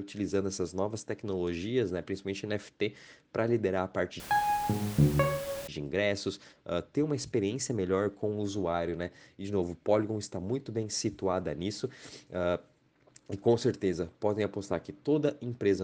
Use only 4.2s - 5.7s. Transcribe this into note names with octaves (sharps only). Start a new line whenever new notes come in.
G#5
G#2
D2
C#5